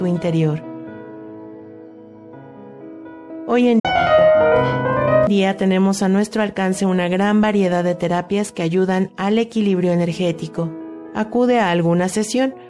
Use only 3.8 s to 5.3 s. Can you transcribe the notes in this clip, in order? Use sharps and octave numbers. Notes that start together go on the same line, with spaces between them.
F3 F#5
F5
F3
D#5
F3 D#5
G#2
A#4
C3 B4
D2
D2 C5
D5
C3
D#5